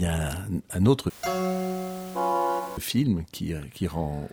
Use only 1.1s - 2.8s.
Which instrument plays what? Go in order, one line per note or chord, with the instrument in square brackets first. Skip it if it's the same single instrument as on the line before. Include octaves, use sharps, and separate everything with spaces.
[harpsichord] F#3 F5
[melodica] C#4 F4 B4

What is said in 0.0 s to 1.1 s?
y a un, autre